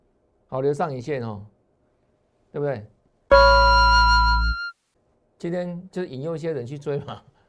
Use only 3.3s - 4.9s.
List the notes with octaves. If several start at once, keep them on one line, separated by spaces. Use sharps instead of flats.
A1 C#5 B5 F6